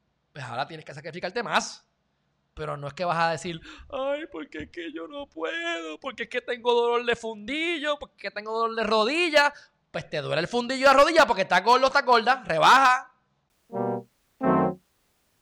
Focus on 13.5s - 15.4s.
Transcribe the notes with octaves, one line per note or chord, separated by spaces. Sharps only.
B2 G3 A#3
F#2 D#3 F#3 A3 C4